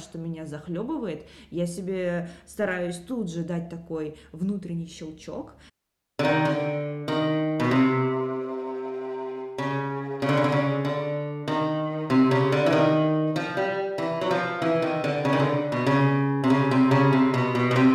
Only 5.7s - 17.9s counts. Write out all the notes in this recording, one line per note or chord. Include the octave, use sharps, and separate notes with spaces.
D3
D#3
D3
D#3
B2
C3
C#3
C#3
D3
C#3
D3
C#3
D3
D#3
C3
C#3
D3
E3
D#3
F3
G3
E3
F#3
F3
E3
D#3
D3
C#3
D#3
D3
B2
C#3
C3
C#3
C3
C#3
C3
B2
B2
B2
C3